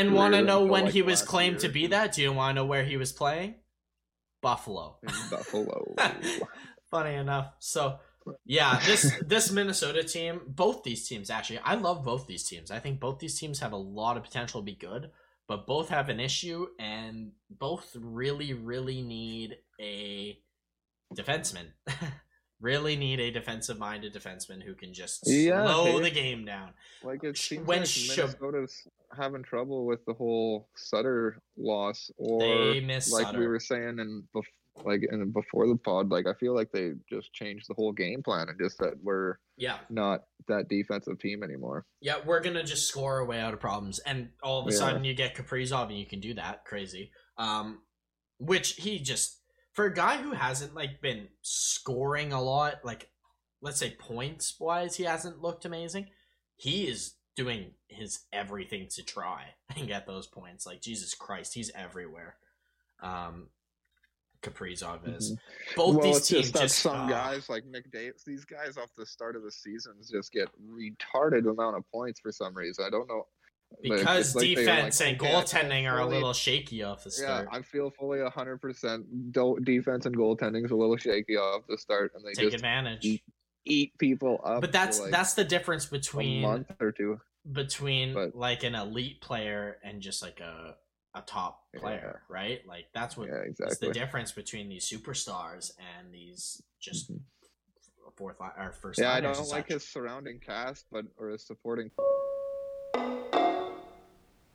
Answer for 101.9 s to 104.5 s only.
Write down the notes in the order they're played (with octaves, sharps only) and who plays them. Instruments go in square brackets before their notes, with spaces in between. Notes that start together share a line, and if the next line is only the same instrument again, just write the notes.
[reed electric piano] C#5
[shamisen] B3
F#3 E4 F5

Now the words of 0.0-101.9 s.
And want to know when like, he was claimed to be that? Do you want to know where he was playing? Buffalo. in Buffalo. Funny enough. So yeah, this this Minnesota team, both these teams actually, I love both these teams. I think both these teams have a lot of potential to be good, but both have an issue, and both really, really need a defenseman. really need a defensive minded defenseman who can just Yeah, slow hey. the game down. like it seems When like Shab- Minnesota's having trouble with the whole Suter loss, or They miss like Suter. we were saying in like and before the pod. Like I feel like they just changed the whole game plan and just that we're yeah. not that defensive team anymore. Yeah, we're gonna just score our way out of problems, and all of a Yeah. sudden you get Kaprizov, and you can do that. Crazy. Um, which he just for a guy who hasn't like been scoring a lot, like let's say points wise, he hasn't looked amazing. He is doing his everything to try and get those points. Like Jesus Christ, he's everywhere. Um, Kaprizov is. Both Mm-hmm. well, these teams just just some ah. guys like Nick Davis, these guys off the start of the seasons just get retarded amount of points for some reason. I don't know. Because like defense like, and goaltending are a little shaky off the start. Yeah. I feel fully hundred percent. Defense and goaltending is a little shaky off the start, and they Take just advantage. eat eat people up. but that's like, that's the difference a between month or two. between but- like an elite player and just like a a top Yeah. player, right? Like that's what Yeah, is the difference between these superstars and these just Mhm. Fourth line or first Yeah, I don't like his surrounding cast, but or his supporting